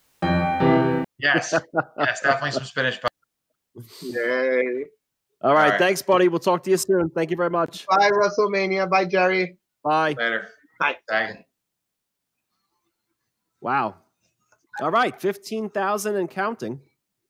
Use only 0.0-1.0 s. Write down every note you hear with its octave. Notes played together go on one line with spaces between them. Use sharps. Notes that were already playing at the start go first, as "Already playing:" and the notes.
F2 G5
C3 E3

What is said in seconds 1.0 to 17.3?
Yes, yes, definitely some spinach pie. Yay. All right, All right. thanks, buddy. We'll talk to you soon. Thank you very much. Bye, WrestleMania. Bye, Jerry. Bye. Later. Bye. Thank you. Wow. All right, fifteen thousand and counting.